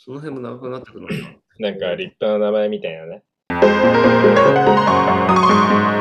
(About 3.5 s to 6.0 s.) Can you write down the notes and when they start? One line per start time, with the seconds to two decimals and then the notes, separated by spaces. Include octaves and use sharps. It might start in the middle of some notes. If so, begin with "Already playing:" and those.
Already playing: F2
3.62 G#3 C5
3.83 A#2
3.94 A#4
4.04 A#2 C5
4.24 G#3
4.36 C#5
4.45 C#3 C5
4.56 F#5
4.66 G#3 A#5
4.77 C6
4.87 F#2 C#6
5.07 F#2
5.29 F#3 D#6
5.36 C#6
5.43 C6
5.49 G#2 C#6
5.70 G#2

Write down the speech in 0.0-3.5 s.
その辺も長くなってくるのかな。なんか立派な名前みたいなね。